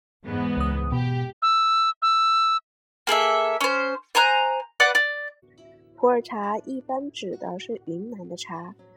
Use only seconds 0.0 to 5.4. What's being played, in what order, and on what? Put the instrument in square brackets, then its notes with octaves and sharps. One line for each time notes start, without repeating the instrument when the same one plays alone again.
[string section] E2 G#2 B3
[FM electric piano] C#2 D#6
[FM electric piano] B2 [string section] G4
[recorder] E6
E6
[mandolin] A#3 G#4 A4 E5
C#4 C5
C5 G#5 A#5 F#6
B4 D5 F#5 D6
D5